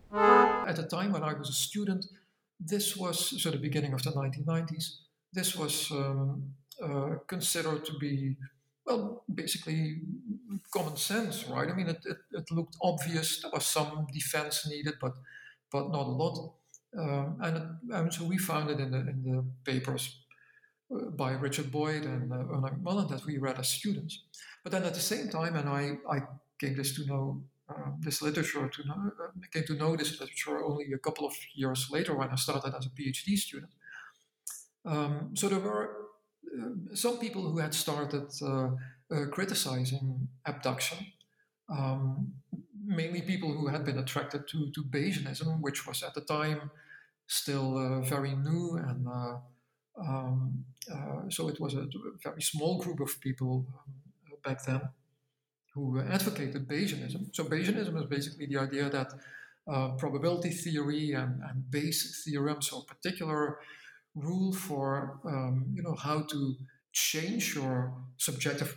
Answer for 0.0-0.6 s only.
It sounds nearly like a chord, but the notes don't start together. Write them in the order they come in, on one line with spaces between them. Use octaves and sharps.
G#3 A4 G#4 B3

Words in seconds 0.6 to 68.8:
at the time when I was a student, this was so the beginning of the 1990s. This was um, uh, considered to be well, basically common sense, right? I mean, it, it, it, looked obvious. There was some defense needed, but but not a lot. Um, and, and so we found it in the in the papers uh, by Richard Boyd and uh, Ernan McMullin that we read as students. But then at the same time, and I I came this to know uh, this literature to know uh, came to know this literature only a couple of years later when I started as a PhD student. Um, so there were uh, some people who had started uh, uh, criticizing abduction, um, mainly people who had been attracted to, to Bayesianism, which was at the time still uh, very new. And uh, um, uh, so it was a, very small group of people um, back then who advocated Bayesianism. So Bayesianism is basically the idea that probability theory and, and Bayes theorems, or particular rule for um, you know how to change your subjective